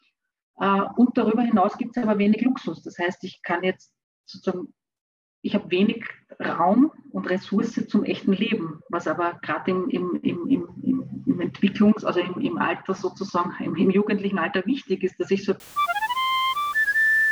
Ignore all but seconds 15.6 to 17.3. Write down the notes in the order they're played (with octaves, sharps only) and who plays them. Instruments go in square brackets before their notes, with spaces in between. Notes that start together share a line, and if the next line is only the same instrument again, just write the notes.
[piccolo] D6
F5
G#5
A5
B5
C6
D6
A6
G#6
A6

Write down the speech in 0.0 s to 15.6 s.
Äh, und darüber hinaus gibt es aber wenig Luxus. Das heißt, ich kann jetzt sozusagen, ich habe wenig Raum und Ressource zum echten Leben, was aber gerade im, im, im, im, im Entwicklungs-, also im, im Alter sozusagen, im, im jugendlichen Alter wichtig ist, dass ich so ein